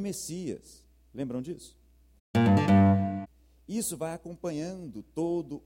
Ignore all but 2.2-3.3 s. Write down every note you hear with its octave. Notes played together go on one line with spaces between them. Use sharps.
A#2
G2
D3
G2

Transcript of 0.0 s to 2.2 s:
Messias. Lembram disso?